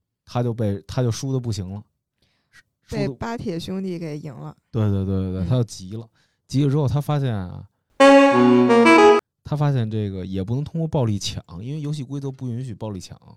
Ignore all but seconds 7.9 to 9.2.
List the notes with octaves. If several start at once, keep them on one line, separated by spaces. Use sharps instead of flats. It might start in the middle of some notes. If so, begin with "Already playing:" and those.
C#4
B2
A#3
E4
G#4